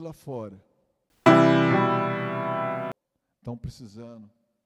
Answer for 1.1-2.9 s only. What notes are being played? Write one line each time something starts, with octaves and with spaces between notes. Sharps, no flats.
C3 E3 G3 E4
B2 G3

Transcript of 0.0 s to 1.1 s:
lá fora